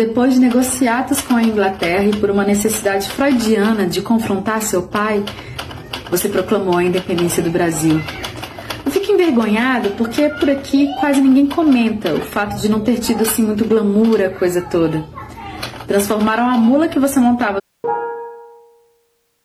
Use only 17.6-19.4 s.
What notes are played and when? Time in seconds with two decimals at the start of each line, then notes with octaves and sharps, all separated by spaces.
17.84 A#4 G#5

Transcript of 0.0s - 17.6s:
depois de negociatas com a Inglaterra e por uma necessidade freudiana de confrontar seu pai, você proclamou a independência do Brasil. Envergonhado porque por aqui quase ninguém comenta o fato de não ter tido assim muito glamour a coisa toda. Transformaram a mula que você montava